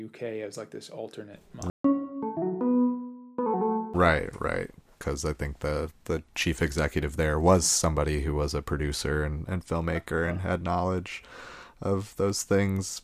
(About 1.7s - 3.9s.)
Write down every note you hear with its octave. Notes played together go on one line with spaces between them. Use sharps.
C#4
A3
E3
F#3
B3
B3
A3
F#3
A3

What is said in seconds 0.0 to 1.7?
UK as like this alternate model.